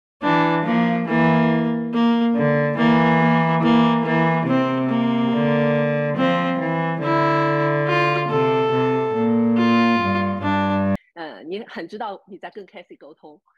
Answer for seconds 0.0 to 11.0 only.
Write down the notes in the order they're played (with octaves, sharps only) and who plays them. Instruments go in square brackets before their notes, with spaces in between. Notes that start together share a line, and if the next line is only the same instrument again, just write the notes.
[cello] E3 [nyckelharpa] D4
[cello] F3 [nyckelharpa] A#3
[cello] E3 [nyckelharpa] A#3
[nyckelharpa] A#3
[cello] D3
[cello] E3 [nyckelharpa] A#3
[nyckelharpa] A#3
[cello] E3 [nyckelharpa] A#3
[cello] E3 [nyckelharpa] A#3
[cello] C3 [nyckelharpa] C4
[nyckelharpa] A#3
[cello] D3
[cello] F3 [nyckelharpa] C4
[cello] E3
[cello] D3 [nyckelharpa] E4
[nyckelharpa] F4
[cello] C3 [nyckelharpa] A4
[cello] C3
A#2
[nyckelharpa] F4
[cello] G2
[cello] G2 [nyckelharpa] D4